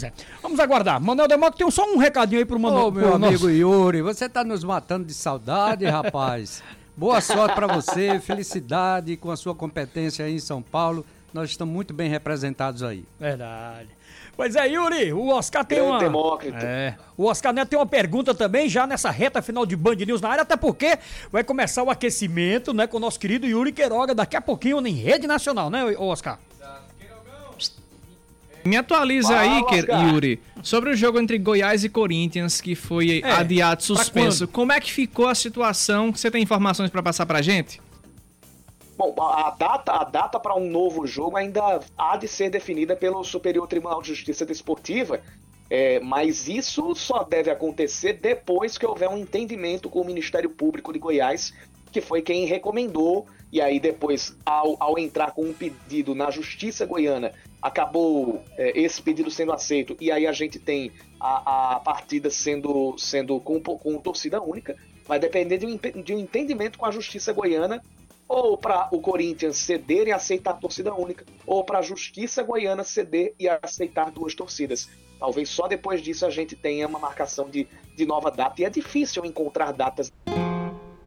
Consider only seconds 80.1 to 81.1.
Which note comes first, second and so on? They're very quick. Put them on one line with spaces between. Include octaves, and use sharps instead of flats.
F4 G#4 F3 F#4